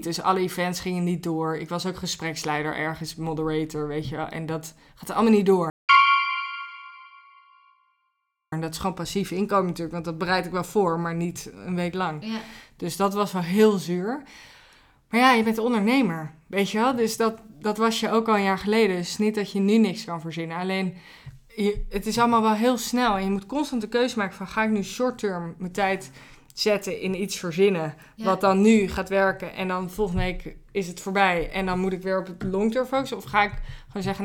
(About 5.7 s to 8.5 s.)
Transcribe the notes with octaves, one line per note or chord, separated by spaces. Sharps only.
C6 C#6 F6 D7